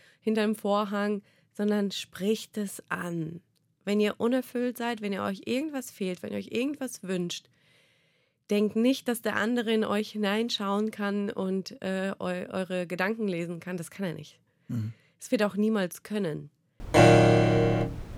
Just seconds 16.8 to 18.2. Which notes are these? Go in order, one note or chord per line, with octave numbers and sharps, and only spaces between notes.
F#2 A#2 D#3